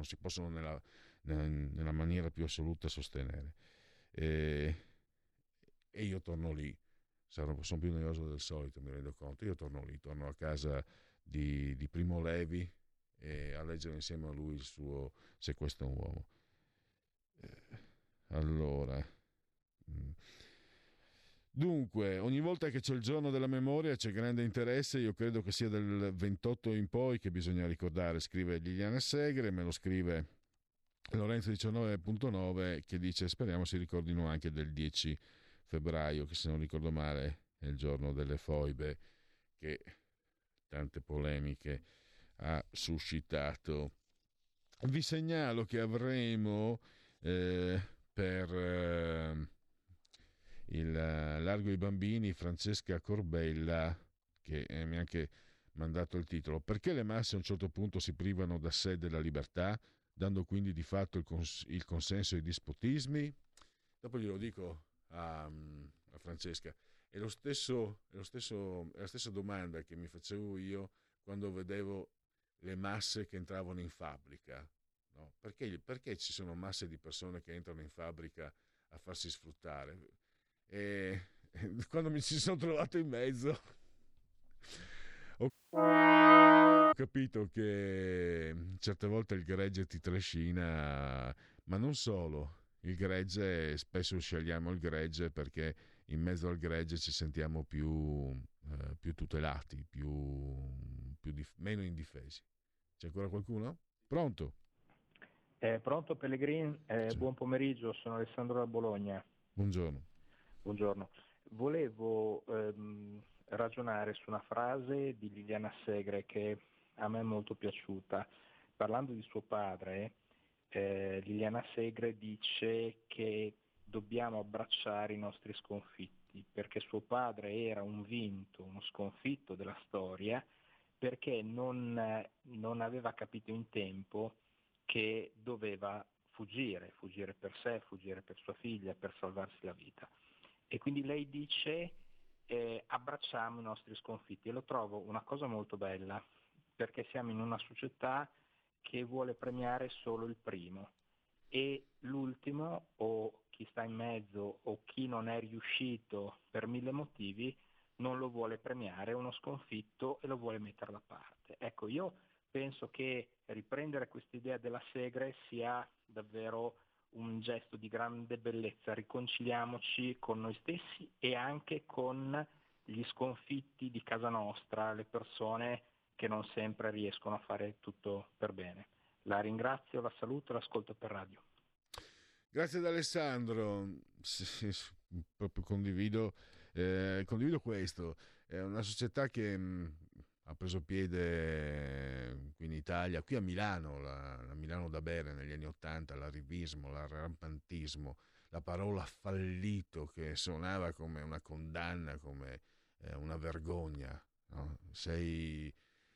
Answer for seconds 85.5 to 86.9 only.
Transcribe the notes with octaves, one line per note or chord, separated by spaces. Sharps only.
E3 D#4